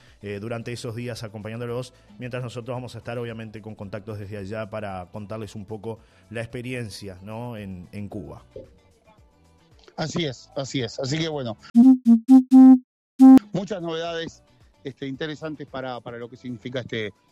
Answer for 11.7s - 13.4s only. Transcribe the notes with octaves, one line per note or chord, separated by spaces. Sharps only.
A#3
C4
A#3
C4
C4
C4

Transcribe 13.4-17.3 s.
muchas novedades este, interesantes para, para lo que significa este,